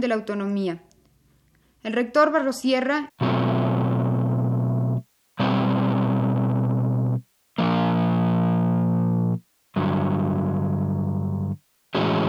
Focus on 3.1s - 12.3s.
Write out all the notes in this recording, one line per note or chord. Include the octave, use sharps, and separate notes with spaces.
B2 F#3 A3 C4 F4
B2 G3 C4
A#2 F3 A#3
G2 D3 F#3
A2 E3 G#3 C#4 F#4